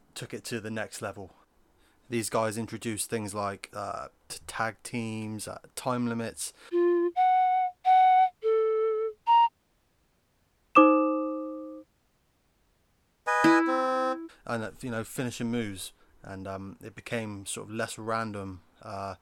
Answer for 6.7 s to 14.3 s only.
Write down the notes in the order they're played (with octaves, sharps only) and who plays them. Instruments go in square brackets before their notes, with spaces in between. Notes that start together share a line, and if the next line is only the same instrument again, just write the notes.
[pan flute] F4
F#5
F#5
A4
A#5
[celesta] D#4 C5 D6 D#6 E7
[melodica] B4 D#5 G#5
[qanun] E4
[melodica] C4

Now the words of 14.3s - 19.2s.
and uh, you know finishing moves, and um, it became sort of less random.